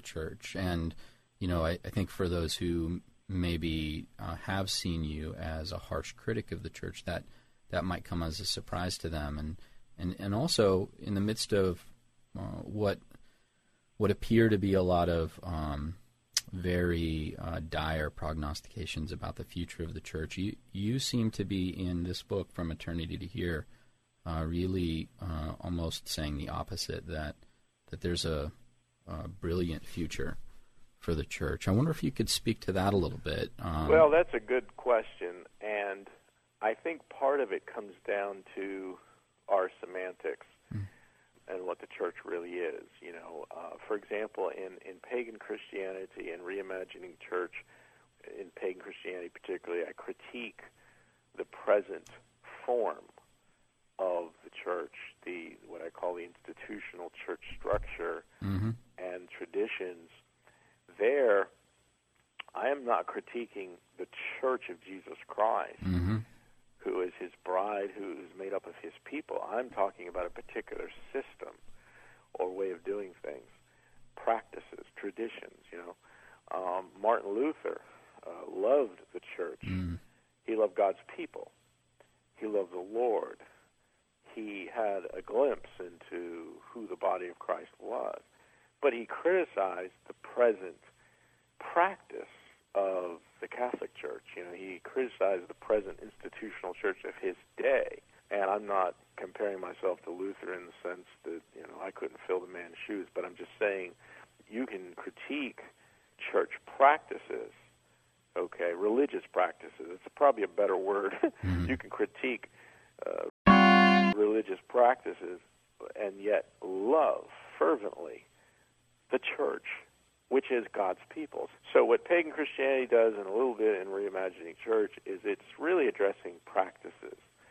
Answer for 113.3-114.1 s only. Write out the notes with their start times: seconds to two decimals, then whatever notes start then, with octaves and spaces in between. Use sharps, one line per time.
113.47 G3 A#3 C4 F4 C#5 F#5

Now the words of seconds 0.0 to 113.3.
church. And, you know, I, I think for those who maybe uh, have seen you as a harsh critic of the church, that that might come as a surprise to them. And and and also in the midst of uh, what what appear to be a lot of um, very uh, dire prognostications about the future of the church, you you seem to be in this book from eternity to here, uh, really uh, almost saying the opposite that that there's a, a brilliant future for the church. I wonder if you could speak to that a little bit. Um, well, that's a good question, and I think part of it comes down to our semantics. And what the church really is. You know, uh, for example, in in pagan Christianity and reimagining church, in pagan Christianity particularly, I critique the present form of the church, the what I call the institutional church structure mm-hmm. and traditions there, I am not critiquing the Church of Jesus Christ, mm-hmm. Who is His bride, who is made up of His people. I'm talking about a particular system or way of doing things, practices, traditions. You know, um, Martin Luther uh, loved the church. Mm. He loved God's people. He loved the Lord. He had a glimpse into who the body of Christ was but he criticized the present practice of the Catholic Church. You know, he criticized the present institutional church of his day. And I'm not comparing myself to Luther in the sense that, you know, I couldn't fill the man's shoes, but I'm just saying you can critique church practices, okay, religious practices. It's probably a better word. Mm-hmm. you can critique uh,